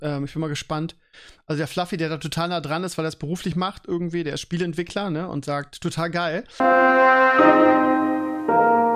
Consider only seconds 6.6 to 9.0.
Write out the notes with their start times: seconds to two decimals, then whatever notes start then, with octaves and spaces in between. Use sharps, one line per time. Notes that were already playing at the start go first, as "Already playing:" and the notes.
Already playing: C4 F4 F5
7.39 D#4 D#5
8.48 A#3 A#4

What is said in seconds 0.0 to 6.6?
Ähm, ich bin mal gespannt. Also der Fluffy, der da total nah dran ist, weil er es beruflich macht, irgendwie, der ist Spielentwickler, ne, und sagt, total geil,